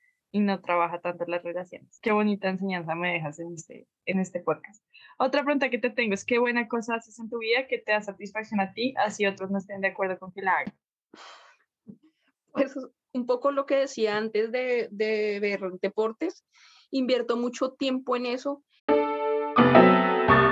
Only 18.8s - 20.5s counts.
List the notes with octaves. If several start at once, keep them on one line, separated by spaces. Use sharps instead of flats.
D4 A4
F1 B3 D6 D#6
F#3 B3 C4 A4 E5
C2 A#3 C#6 D#6 A6